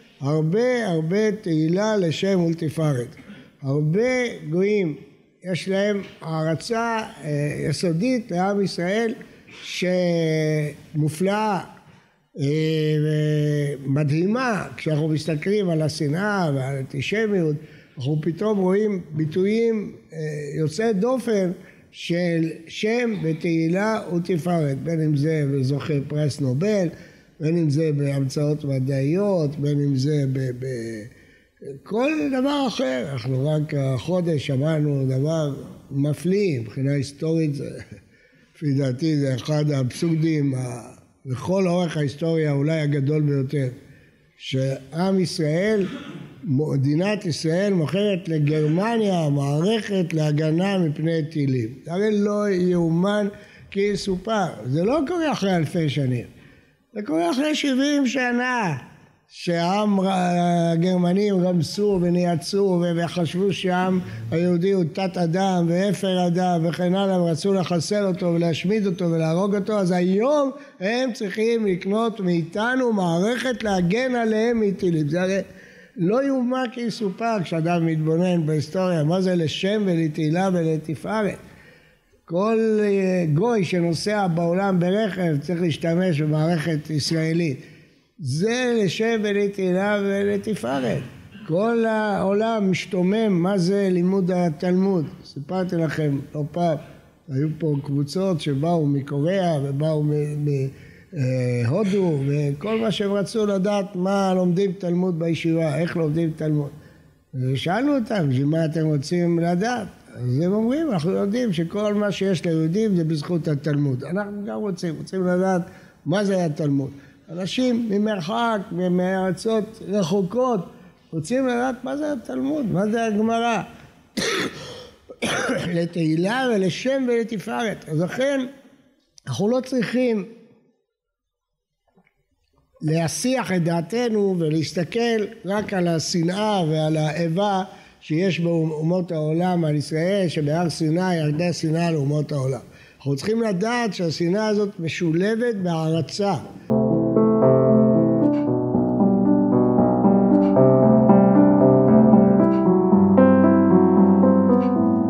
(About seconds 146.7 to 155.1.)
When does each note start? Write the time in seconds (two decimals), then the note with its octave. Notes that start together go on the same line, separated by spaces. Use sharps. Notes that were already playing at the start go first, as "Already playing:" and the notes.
Already playing: D2 C3 A3
146.90 E3
147.16 A3
147.42 C3
147.69 D2
147.95 E3
148.21 D4
148.47 B2
148.74 B1
149.00 G3
149.25 D4
149.52 B2
149.78 B1
150.04 G3
150.31 D4
150.56 C3
150.82 D2
151.09 G3
151.35 D4
151.61 C3
151.88 D2
152.13 G3
152.40 E4
152.66 F#3
152.92 G2
153.17 C4
153.44 E4
153.71 F#3
153.97 G2
154.23 C4
154.49 B3
154.76 A2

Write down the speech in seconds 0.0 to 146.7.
הרבה הרבה תהילה לשם ולתפארת. הרבה גויים יש להם הערצה אה, יסודית לעם ישראל שמופלאה אה, ומדהימה כשאנחנו מסתכלים על השנאה ועל האנטישמיות אנחנו פתאום רואים ביטויים אה, יוצאי דופן של שם ותהילה ותפארת, בין אם זה בזוכה פרס נובל, בין אם זה בהמצאות מדעיות, בין אם זה בכל דבר אחר. אנחנו רק החודש שמענו דבר מפליא, מבחינה היסטורית, לפי דעתי זה אחד האבסורדים לכל אורך ההיסטוריה אולי הגדול ביותר, שעם ישראל מדינת ישראל מוכרת לגרמניה מערכת להגנה מפני טילים. זה הרי לא יאומן כי יסופר. זה לא קורה אחרי אלפי שנים. זה קורה אחרי שבעים שנה שהעם הגרמנים רמסו ונייצרו וחשבו שהעם היהודי הוא תת אדם ואפר אדם וכן הלאה ורצו לחסל אותו ולהשמיד אותו ולהרוג אותו אז היום הם צריכים לקנות מאיתנו מערכת להגן עליהם מטילים. זה הרי לא יאומן כי יסופר כשאדם מתבונן בהיסטוריה מה זה לשם ולתהילה ולתפארת. כל אה, גוי שנוסע בעולם ברכב צריך להשתמש במערכת ישראלית. זה לשם ולתהילה ולתפארת. כל העולם משתומם מה זה לימוד התלמוד. סיפרתי לכם לא פעם, היו פה קבוצות שבאו מקוריאה ובאו מ... מ- אה, וכל מה שהם רצו לדעת מה לומדים תלמוד בישיבה, איך לומדים תלמוד. ושאלנו אותם, בשביל מה אתם רוצים לדעת? אז הם אומרים, אנחנו יודעים שכל מה שיש ליהודים זה בזכות התלמוד. אנחנו גם רוצים, רוצים לדעת מה זה התלמוד. אנשים ממרחק ומארצות רחוקות רוצים לדעת מה זה התלמוד, מה זה הגמרא. לתהילה ולשם ולתפארת. אז לכן אנחנו לא צריכים להסיח את דעתנו ולהסתכל רק על השנאה ועל האיבה שיש באומות העולם על ישראל, שבהר סיני ירדה שנאה לאומות העולם. אנחנו צריכים לדעת שהשנאה הזאת משולבת בהערצה